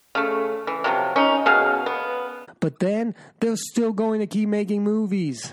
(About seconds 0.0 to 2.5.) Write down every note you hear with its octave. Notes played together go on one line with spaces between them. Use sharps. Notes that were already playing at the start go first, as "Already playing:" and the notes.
C#3 A3
E3
C3 F3 F#3
C#4 D#4
B2 G#4 F5
B3